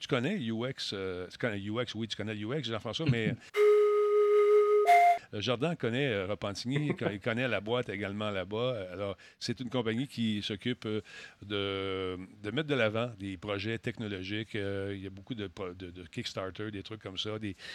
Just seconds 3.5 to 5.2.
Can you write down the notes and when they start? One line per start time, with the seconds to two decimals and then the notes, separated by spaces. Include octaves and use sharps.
3.56 G#4
4.86 F5